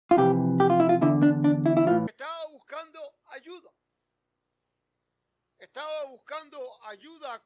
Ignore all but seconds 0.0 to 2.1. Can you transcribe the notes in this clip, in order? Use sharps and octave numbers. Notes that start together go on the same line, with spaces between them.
F4
F2 C3 E3 G4
G4
F4
E4
F4
E2 D3 E4
D4
D4
E4
E4
A2 E3 F4